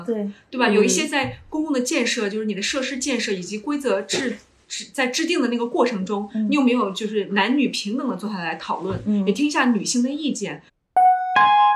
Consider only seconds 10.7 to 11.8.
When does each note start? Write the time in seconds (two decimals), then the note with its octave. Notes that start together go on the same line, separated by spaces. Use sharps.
10.97 F#5
11.36 G#5 C6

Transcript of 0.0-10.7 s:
对，对吧？嗯有一些在公共的建设，就是你的设施建设以及规则制制在制定的那个过程中，嗯你有没有就是男女平等的坐下来讨论，嗯也听一下女性的意见？